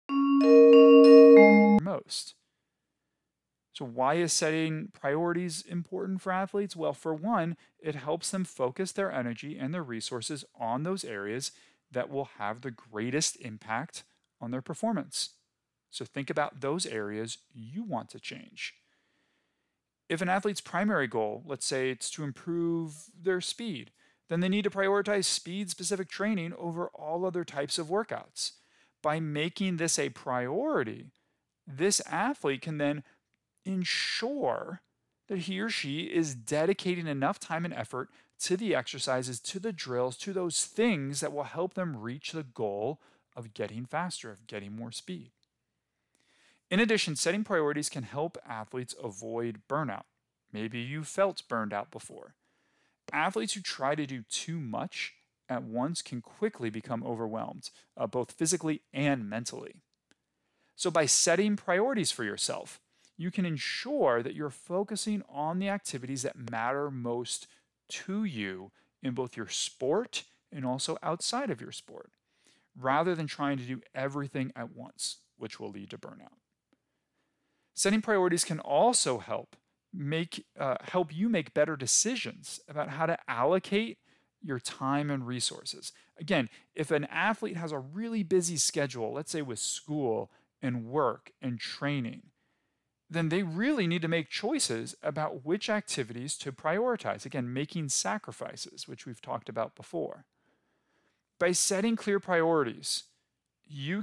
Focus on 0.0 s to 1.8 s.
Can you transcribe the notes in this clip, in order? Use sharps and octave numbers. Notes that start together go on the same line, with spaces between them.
C#4
A#4 D#5
C#4
A#4 D#5
G#3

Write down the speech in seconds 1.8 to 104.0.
most. So, why is setting priorities important for athletes? Well, for one, it helps them focus their energy and their resources on those areas that will have the greatest impact on their performance. So, think about those areas you want to change. If an athlete's primary goal, let's say it's to improve their speed, then they need to prioritize speed specific training over all other types of workouts. By making this a priority, this athlete can then ensure that he or she is dedicating enough time and effort to the exercises, to the drills, to those things that will help them reach the goal of getting faster, of getting more speed. In addition, setting priorities can help athletes avoid burnout. Maybe you felt burned out before. Athletes who try to do too much at once can quickly become overwhelmed, uh, both physically and mentally. So, by setting priorities for yourself, you can ensure that you're focusing on the activities that matter most to you in both your sport and also outside of your sport, rather than trying to do everything at once, which will lead to burnout. Setting priorities can also help make uh, help you make better decisions about how to allocate your time and resources. Again, if an athlete has a really busy schedule, let's say with school and work and training, then they really need to make choices about which activities to prioritize. Again, making sacrifices, which we've talked about before. By setting clear priorities, you